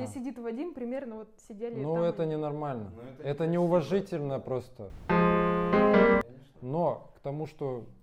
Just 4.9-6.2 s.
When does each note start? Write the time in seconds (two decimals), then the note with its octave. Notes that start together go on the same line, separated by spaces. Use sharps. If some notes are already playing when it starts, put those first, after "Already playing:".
5.09 F3 G#3
5.73 G#3 C4
5.94 G3 A#3